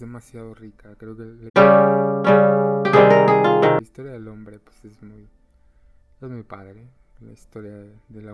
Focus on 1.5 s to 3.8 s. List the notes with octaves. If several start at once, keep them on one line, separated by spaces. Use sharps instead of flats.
C#3 G3 C#4 G4
C#3 G3 C#4
G4
C3 D#3 G3 C4 G#4
A#4
G#4
F4
C3 D#3